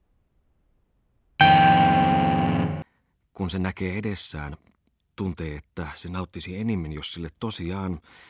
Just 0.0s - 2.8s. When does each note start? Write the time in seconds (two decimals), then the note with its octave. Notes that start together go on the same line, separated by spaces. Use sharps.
1.41 F2 D#3 G5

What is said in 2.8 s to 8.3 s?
kun se näkee edessään, tuntee, että se nauttisi enimmin, jos sille tosiaan